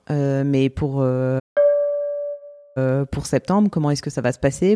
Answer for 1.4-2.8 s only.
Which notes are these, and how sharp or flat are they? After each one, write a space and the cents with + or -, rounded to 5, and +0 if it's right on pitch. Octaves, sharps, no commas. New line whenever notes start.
D5 -25